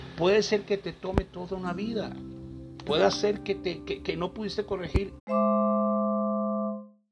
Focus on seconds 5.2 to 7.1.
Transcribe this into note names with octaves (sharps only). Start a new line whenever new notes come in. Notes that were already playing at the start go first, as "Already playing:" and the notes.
G#3 C5 E5 C6 D6